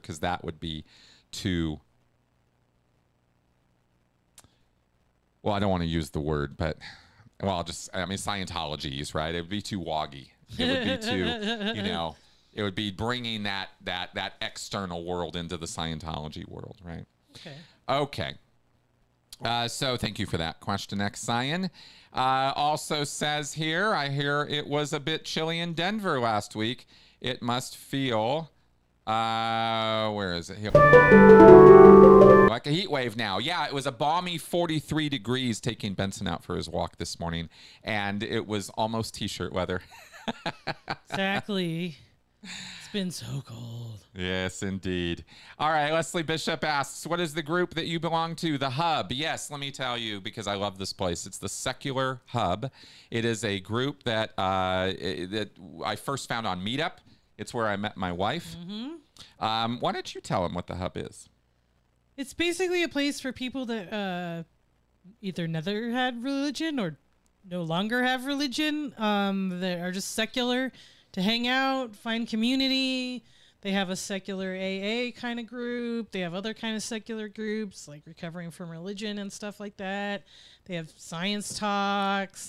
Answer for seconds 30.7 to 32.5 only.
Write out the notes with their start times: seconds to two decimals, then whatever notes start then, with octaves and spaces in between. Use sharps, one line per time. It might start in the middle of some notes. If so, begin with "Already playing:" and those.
30.75 D3 D5
30.93 B4
31.11 G3 A4
31.29 A4
31.40 E4
31.48 D3 F#4
31.66 G4
31.85 G3 A4
32.03 C5
32.21 C3 D5
32.30 C5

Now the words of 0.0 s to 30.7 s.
because that would be too well, I don't want to use the word, but well, I'll just I mean Scientologies, right? It would be too woggy. It would be too, you know, it would be bringing that that that external world into the Scientology world, right? okay. Okay. Uh, so thank you for that question, Next Cyan. Uh, also says here, I hear it was a bit chilly in Denver last week. It must feel, uh, where is it here?